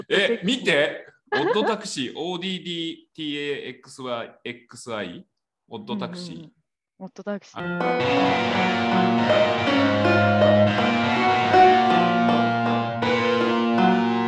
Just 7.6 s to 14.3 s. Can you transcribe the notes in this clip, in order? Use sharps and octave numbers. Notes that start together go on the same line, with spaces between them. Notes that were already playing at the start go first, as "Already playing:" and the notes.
Already playing: F3
B3
B2
C#3
F#3
B2
A#2
G#2
A#2 F#3
F#3
G#2
A#2 D#5
A#2
G#2 C#4
F4
D#5
G#2
A#2 A#3
B2
F#4
A#2
G#2
A#2 F#4
F3
A#3
A#3
A#2 B4
F4
F#3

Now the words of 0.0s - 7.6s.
え、見てオットタクシー、ODDTAXY、オットタクシー。うんうんうんオットタクシー。